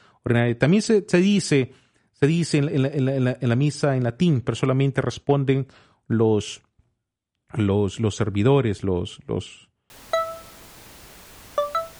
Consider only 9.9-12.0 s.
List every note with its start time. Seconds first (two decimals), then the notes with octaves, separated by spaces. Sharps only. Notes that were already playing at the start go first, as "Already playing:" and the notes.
10.13 E5
11.58 D5
11.75 E5